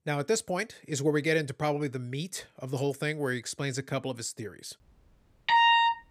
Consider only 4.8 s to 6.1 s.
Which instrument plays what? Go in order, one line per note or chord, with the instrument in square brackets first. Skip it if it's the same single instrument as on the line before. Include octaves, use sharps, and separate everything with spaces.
[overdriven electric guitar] A#5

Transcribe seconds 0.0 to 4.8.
Now at this point is where we get into probably the meat of the whole thing, where he explains a couple of his theories.